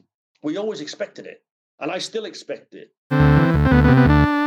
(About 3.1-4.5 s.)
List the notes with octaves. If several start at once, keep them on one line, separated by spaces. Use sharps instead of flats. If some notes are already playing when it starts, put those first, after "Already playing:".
Already playing: D3 C4
D2
E3
D2
C4
D2 B3
B3
C3
B3
D2 D4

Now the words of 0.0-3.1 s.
we always expected it, and I still expect it.